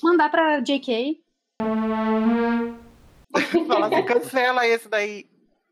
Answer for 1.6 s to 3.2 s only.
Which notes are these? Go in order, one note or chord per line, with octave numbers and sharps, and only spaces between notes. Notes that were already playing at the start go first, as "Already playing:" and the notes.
Already playing: A3
A#3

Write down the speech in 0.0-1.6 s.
mandar pra JK.